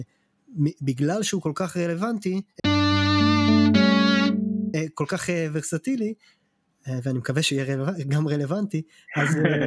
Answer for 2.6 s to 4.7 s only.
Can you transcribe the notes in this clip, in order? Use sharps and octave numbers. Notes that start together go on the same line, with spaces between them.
G2 D4
G2
A3
A3
G3 C#4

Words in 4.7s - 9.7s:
כל כך ורסטילי, ואני מקווה שיהיה גם רלוונטי, אז